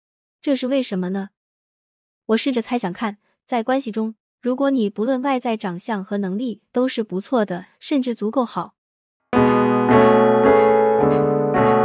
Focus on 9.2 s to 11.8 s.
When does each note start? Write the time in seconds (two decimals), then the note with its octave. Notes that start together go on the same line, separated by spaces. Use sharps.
9.33 B2 G#3 B3
9.88 B2 A3 C#4
10.44 A3 C#4 G#4 B4
10.99 D3 G#3 B3 D4 A4
11.54 B2 A3 C#4 F#4